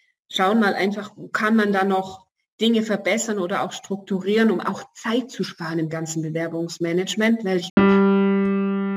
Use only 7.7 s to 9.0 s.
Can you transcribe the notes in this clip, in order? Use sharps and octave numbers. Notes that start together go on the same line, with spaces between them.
G3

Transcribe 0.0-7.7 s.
schauen mal einfach, kann man da noch Dinge verbessern oder auch strukturieren, um auch Zeit zu sparen im ganzen Bewerbungsmanagement, weil ich